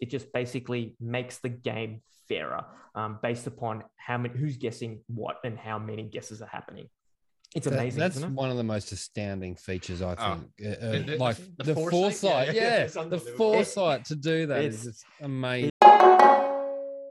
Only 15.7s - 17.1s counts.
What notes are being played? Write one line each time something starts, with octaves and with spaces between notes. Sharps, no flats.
G#4
F#4
C#4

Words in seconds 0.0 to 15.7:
It just basically makes the game fairer um, based upon how many who's guessing what and how many guesses are happening. It's amazing. That, that's isn't it? one of the most astounding features, I Oh. think. Uh, uh, The- the- like the the, foresight? foresight, Yeah, yeah, yeah, the foresight to do that It's- is just amazing.